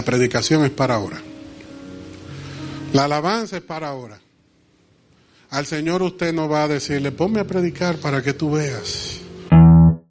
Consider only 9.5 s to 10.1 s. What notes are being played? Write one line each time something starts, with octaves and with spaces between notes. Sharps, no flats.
E2